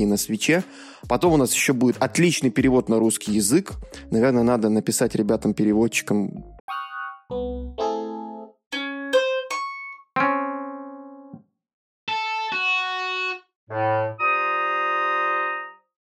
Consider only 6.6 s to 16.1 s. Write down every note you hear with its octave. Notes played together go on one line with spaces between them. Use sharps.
G5 C#6 D#6 F6 F#6
C2 B3
A3 C4 E4 G#4 A4
C#4
C5
C#6
C4 C#4
A4
F#4
A2
G3 F4 C5 A#5 D#6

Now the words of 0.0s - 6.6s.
и на свече. Потом у нас еще будет отличный перевод на русский язык. Наверное, надо написать ребятам-переводчикам,